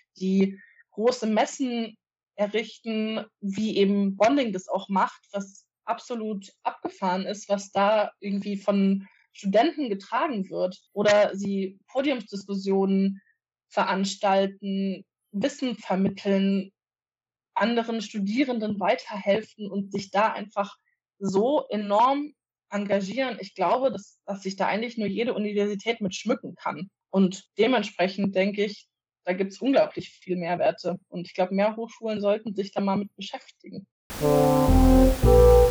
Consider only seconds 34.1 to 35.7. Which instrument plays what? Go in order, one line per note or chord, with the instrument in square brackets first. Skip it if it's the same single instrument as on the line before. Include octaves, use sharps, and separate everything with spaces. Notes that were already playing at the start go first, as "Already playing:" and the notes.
[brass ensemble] D3 C4
[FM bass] E1 [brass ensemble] F#2 C4
[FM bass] A#1 [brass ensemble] G4 A4 B4